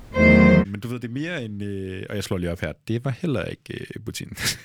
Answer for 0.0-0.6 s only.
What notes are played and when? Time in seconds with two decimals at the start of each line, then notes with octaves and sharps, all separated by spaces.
0.14 E2 D#3 F#3 A3 C5